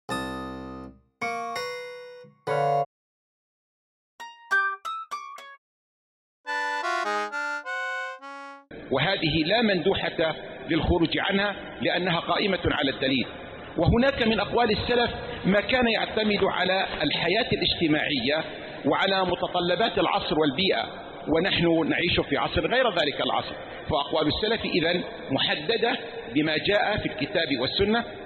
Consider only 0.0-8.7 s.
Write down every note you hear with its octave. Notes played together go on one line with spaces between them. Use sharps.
C2 A5 D#6
A#3 C#6 C#7 D7
B4 A#5 C7
D3 B4 C#5 F5
A#5
G4 D6 G6
D#6 E6
C#6 D6
C#5
D4 B4 A5
F4 F#4 E5
G#3 D#4 G#4
D4 F6
C5 F#5
C#4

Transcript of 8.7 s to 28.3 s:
وهذه لا مندوحة للخروج عنها لأنها قائمة على الدليل. وهناك من أقوال السلف ما كان يعتمد على الحياة الاجتماعية وعلى متطلبات العصر والبيئة. ونحن نعيش في عصر غير ذلك العصر. فأقوال السلف إذا محددة بما جاء في الكتاب والسنة.